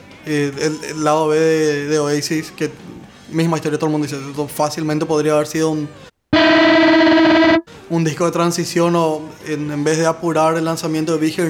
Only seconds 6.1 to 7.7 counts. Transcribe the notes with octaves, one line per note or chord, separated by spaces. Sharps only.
D#4 E4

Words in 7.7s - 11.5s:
un disco de transición o en, en vez de apurar el lanzamiento de Be Here